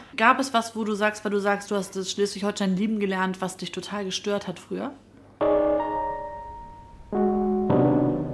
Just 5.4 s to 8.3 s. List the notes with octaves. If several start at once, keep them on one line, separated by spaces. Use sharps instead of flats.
D#4 G#4 C#5 D5
A#5
G#3 F#4
C3 D#3 F#3 B3 D4 D#4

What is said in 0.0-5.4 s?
Gab es was, wo du sagst, weil du sagst, du hast das Schleswig-Holstein lieben gelernt, was dich total gestört hat früher?